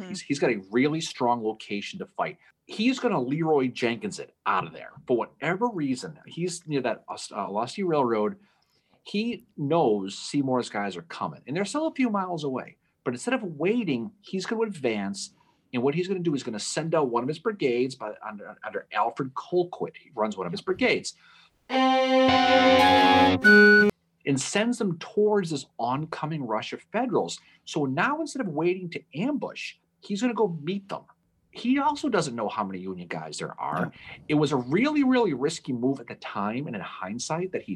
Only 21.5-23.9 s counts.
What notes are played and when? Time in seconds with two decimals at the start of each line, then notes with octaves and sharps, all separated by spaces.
21.71 C4
22.29 F#2 F#5
22.79 G#5
23.44 G#3 F#6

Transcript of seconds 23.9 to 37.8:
and sends them towards this oncoming rush of Federals. So now instead of waiting to ambush, he's going to go meet them. He also doesn't know how many Union guys there are. It was a really, really risky move at the time, and in hindsight, that he